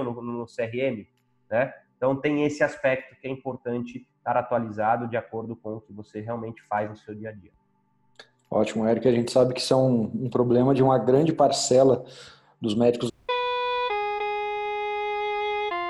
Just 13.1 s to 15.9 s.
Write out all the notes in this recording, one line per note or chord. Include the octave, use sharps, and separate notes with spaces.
B4
G#4
G#4
F4